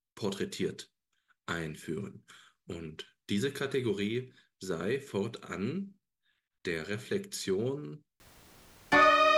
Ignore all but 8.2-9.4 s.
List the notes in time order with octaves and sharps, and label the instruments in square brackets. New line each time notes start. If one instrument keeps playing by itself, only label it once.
[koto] D4 F#4 D5 [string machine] D#5 D#6